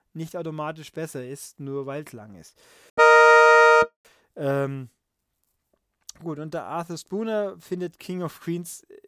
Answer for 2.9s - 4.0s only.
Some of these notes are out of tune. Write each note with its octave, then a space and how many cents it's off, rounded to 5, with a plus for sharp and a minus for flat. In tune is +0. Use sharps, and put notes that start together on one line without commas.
A#4 +0 D#5 -5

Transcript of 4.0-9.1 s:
Ähm, gut, und der Arthur Spooner findet King of Queens